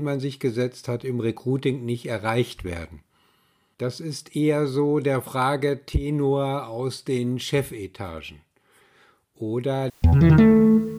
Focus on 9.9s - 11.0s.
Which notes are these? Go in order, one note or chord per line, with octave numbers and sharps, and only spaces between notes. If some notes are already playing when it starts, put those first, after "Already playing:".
E2
C#3
E3
D#3
A3